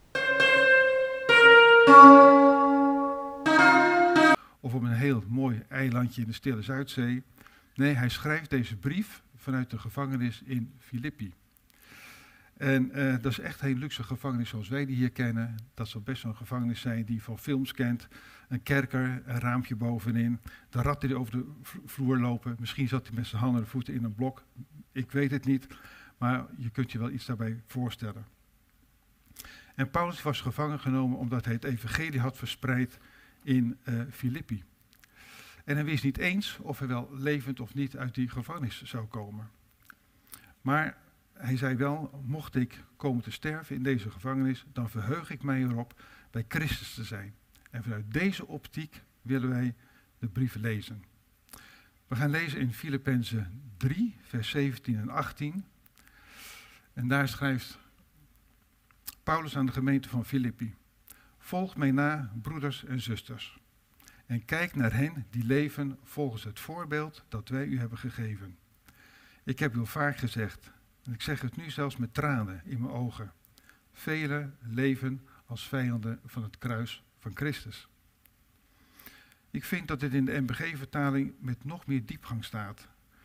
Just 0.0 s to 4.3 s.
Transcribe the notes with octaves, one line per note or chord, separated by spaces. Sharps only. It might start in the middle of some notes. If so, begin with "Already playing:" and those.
C5
C5
A#4
C#4
D#4
F4
D#4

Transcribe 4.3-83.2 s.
of op een heel mooi eilandje in de Stille Zuidzee. Nee, hij schrijft deze brief vanuit de gevangenis in Filippi. En uh, dat is echt geen luxe gevangenis zoals wij die hier kennen. Dat zal best een gevangenis zijn die je van films kent. Een kerker, een raampje bovenin, de ratten die over de vloer lopen. Misschien zat hij met zijn handen en voeten in een blok. Ik weet het niet. Maar je kunt je wel iets daarbij voorstellen. En Paulus was gevangen genomen omdat hij het evangelie had verspreid in uh, Filippi. En hij wist niet eens of hij wel levend of niet uit die gevangenis zou komen. Maar hij zei wel, mocht ik komen te sterven in deze gevangenis, dan verheug ik mij erop bij Christus te zijn. En vanuit deze optiek willen wij de brief lezen. We gaan lezen in Filippenzen 3, vers 17 en 18. En daar schrijft Paulus aan de gemeente van Filippi. Volg mij na, broeders en zusters. En kijk naar hen die leven volgens het voorbeeld dat wij u hebben gegeven. Ik heb u vaak gezegd, en ik zeg het nu zelfs met tranen in mijn ogen. Velen leven als vijanden van het kruis van Christus. Ik vind dat dit in de MBG-vertaling met nog meer diepgang staat.